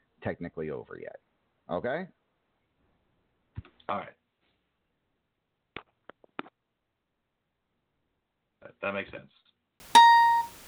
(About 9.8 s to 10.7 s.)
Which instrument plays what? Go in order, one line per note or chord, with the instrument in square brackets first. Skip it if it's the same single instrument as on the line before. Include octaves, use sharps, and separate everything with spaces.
[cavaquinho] A#5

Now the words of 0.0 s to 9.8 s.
technically over yet. Okay. All right. That, makes sense.